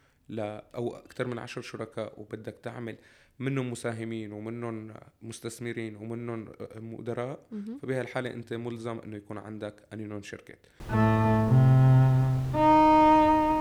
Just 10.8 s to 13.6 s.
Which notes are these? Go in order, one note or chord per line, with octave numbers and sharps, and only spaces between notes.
A2 A3
C3
D#4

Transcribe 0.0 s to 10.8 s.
لا أو أكثر من عشر شركاء وبدك تعمل منهم مساهمين ومنهم مستثمرين ومنهم مدراء مهم. فبهالحالة أنت ملزم إنه يكون عندك أنينون شركة